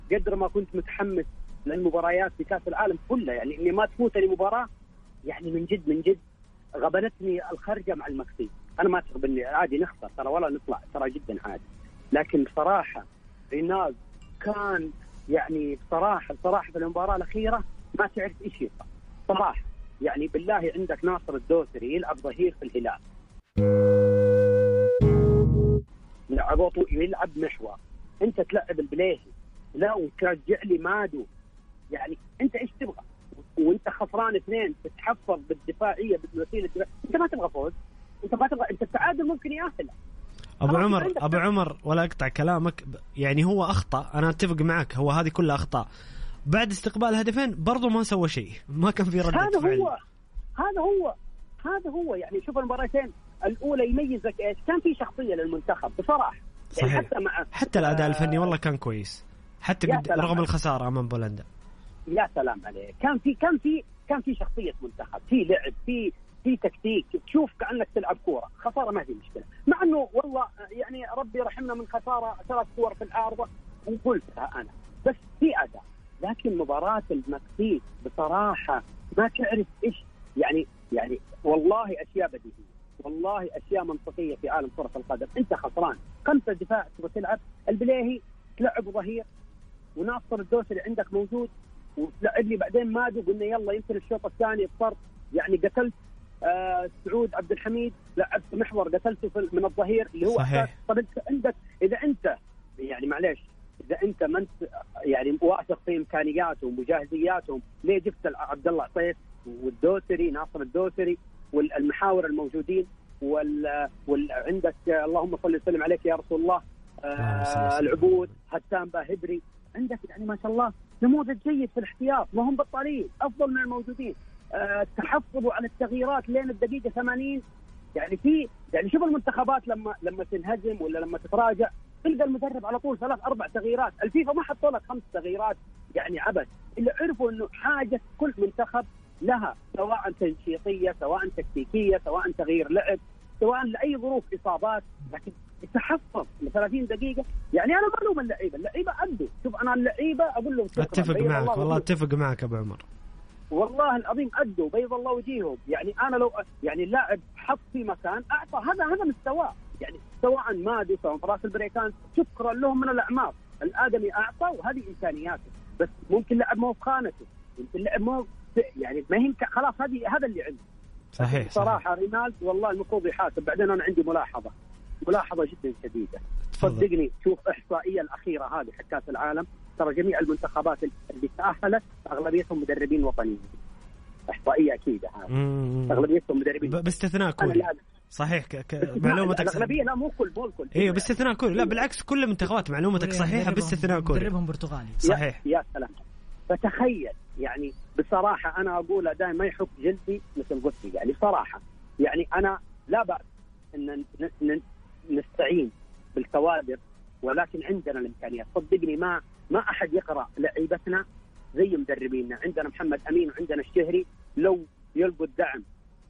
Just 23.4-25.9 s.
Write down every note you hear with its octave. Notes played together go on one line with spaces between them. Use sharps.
G#2 B4
C#2 A#2 D#3 G#4
G#4